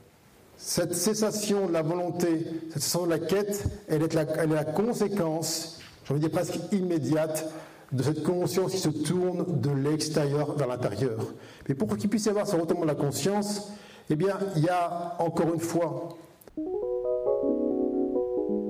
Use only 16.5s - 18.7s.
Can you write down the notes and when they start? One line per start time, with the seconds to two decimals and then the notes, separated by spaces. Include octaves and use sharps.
16.57 D#4
16.66 F#4
16.74 G#4
16.82 F#4 B4
17.04 B4 D#5
17.26 G#4 C#5
17.43 C#4
17.49 B3 D#4
17.71 C#4 F#4
17.93 C#4 F#4
18.15 F#4 B4
18.37 D#4 G#4
18.49 G#3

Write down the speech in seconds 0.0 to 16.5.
cette cessation de la volonté, cette cessation de la quête, elle est la, conséquence, j'ai envie de dire presque immédiate, de cette conscience qui se tourne de l'extérieur vers l'intérieur. Mais pour qu'il puisse y avoir ce retournement de la conscience, eh bien, il y a encore une fois,